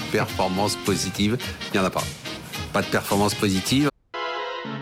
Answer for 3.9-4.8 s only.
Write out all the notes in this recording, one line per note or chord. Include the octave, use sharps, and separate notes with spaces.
F4 G#4 B4 E5 B5 C6
B4 C5 A#5
C#3 A3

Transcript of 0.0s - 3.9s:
performance positive. Il n'y en a pas. Pas de performance positive.